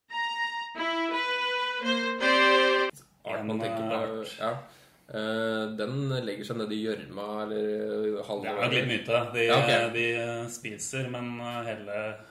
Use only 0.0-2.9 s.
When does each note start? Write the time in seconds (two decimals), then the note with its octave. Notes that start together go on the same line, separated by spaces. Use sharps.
0.11 A#5
0.78 E4
1.13 B4
1.81 A#3 C5
2.21 C4 G4 C5 D5